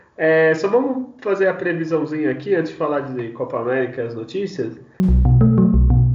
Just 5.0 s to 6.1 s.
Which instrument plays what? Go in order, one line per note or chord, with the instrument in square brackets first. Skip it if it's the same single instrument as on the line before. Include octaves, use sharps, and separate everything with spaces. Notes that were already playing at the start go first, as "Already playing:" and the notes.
Already playing: [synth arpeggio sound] F#3
B1
B2
A3
F#3
B1
B2